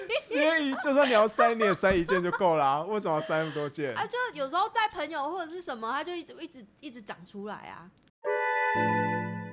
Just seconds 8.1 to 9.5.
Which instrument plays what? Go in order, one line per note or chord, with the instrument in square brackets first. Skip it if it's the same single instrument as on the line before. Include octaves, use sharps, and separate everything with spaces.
[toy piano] G#4 D5 [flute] B4 [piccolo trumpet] A5
[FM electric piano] A2 F3 D4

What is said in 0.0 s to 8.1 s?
所以就算你要塞，你也塞一件就够啦、为什么要塞那么多件？啊，就有时候在朋友或者是什么，他就一直一直一直长出来啊。